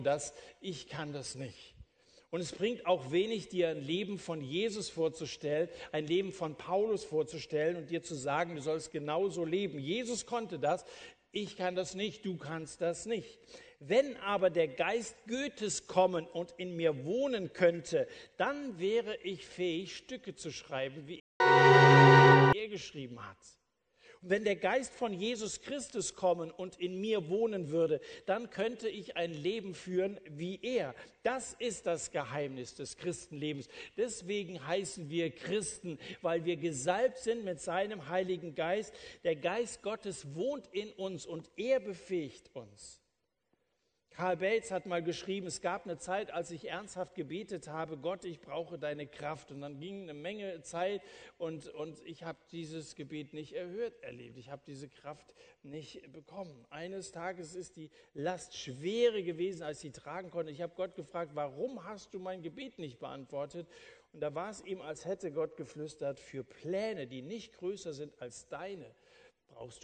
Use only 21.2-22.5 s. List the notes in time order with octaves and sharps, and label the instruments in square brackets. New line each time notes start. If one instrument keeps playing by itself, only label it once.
[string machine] C#3 G4 A#5 [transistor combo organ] F#4 A#4 B4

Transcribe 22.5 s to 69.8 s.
er geschrieben hat. Wenn der Geist von Jesus Christus kommen und in mir wohnen würde, dann könnte ich ein Leben führen wie er. Das ist das Geheimnis des Christenlebens. Deswegen heißen wir Christen, weil wir gesalbt sind mit seinem Heiligen Geist. Der Geist Gottes wohnt in uns und er befähigt uns. Karl Bates hat mal geschrieben, es gab eine Zeit, als ich ernsthaft gebetet habe, Gott, ich brauche deine Kraft. Und dann ging eine Menge Zeit und, und ich habe dieses Gebet nicht erhört erlebt. Ich habe diese Kraft nicht bekommen. Eines Tages ist die Last schwerer gewesen, als sie tragen konnte. Ich habe Gott gefragt, warum hast du mein Gebet nicht beantwortet? Und da war es ihm, als hätte Gott geflüstert, für Pläne, die nicht größer sind als deine, brauchst